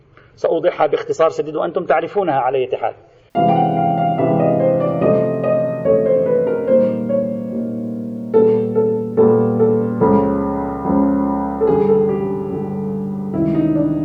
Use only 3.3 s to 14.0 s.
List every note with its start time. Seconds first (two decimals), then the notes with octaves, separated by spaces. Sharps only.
3.35 C3 E3 G#3 B3 F5
3.48 G5
3.56 F#5
3.77 F5
3.98 F5
4.18 C3 E3 G#3 B3 E5
4.39 D#5
4.60 C5
4.80 D5
5.01 C3 F3 A3 D#5
5.44 D#5
5.85 C3 F3 A3 C#5
6.06 C5
6.26 B4
6.47 A#4
6.67 A#2 G3 A#3 D#4 C5
7.09 C#5
7.51 A#2 G3 A#3 D#4
8.34 A#2 G3 B3 A4
8.75 A4
9.17 A#2 G3 B3 A4
9.59 A4
10.00 C#2 C#3 F3 A4
10.84 C#2 C#3 F3
11.61 A4
11.67 G2 D3 G3 G#4
11.89 A4
12.09 G4
12.51 G2 D3 G3
13.33 C#2 C3 D#3 E4
13.55 D#4
13.75 D4